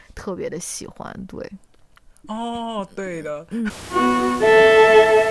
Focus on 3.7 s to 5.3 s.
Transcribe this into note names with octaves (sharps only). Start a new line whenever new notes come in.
B3 F#4
A4 E5